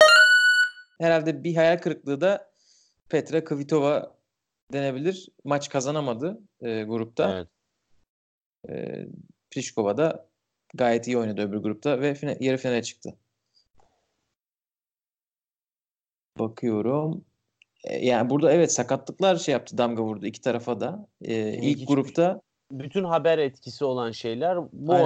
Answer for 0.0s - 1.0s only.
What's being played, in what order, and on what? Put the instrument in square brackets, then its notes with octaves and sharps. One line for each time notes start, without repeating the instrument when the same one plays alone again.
[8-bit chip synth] D#5
F6
F#6